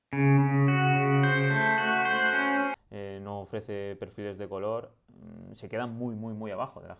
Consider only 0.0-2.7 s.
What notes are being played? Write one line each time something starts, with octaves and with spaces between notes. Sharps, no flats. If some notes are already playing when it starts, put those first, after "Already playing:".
C#3
C#3
F#4
C#3
C5
A3
F#4
C5
C#4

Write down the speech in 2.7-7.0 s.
eh, no ofrece perfiles de color, mm, se quedan muy, muy, muy abajo de la